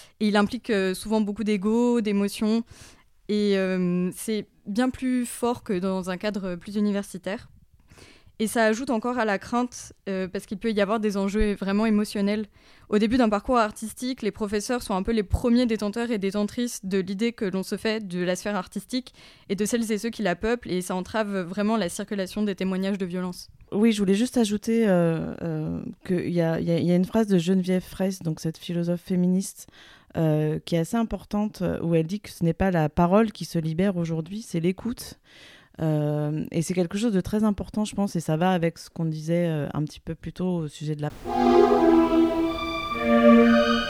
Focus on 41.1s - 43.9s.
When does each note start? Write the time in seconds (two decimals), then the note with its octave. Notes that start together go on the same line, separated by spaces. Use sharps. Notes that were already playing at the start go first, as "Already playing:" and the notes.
41.22 B3 F4 G4 G#4
41.64 E4
42.39 D6
42.88 A#3 D5
43.34 D#6 F#6 G6